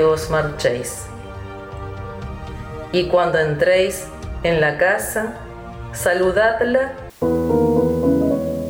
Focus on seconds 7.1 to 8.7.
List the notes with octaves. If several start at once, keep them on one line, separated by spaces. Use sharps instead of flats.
E2 B4
D#3 A#3 A#4
E2 B4
C#3 G#3 C#4 E4 B4
D#5
E2 C#5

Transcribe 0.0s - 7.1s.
os marchéis. Y cuando entréis en la casa, saludadla